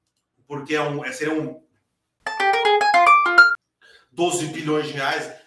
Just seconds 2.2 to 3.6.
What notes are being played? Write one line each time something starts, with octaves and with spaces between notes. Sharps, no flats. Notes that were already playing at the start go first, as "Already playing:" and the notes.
A5
G4
A#4
G#4
G#5
F4
D6
F4
F6